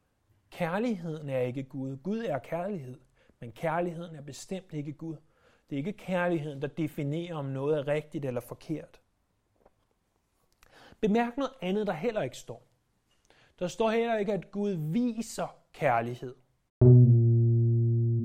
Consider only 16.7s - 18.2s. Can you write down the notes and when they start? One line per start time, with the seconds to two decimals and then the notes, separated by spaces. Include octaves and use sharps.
16.81 B2
17.04 A#2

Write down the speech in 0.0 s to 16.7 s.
Kærligheden er ikke Gud. Gud er kærlighed, men kærligheden er bestemt ikke Gud. Det er ikke kærligheden, der definerer, om noget er rigtigt eller forkert. Bemærk noget andet, der heller ikke står. Der står heller ikke, at Gud viser kærlighed.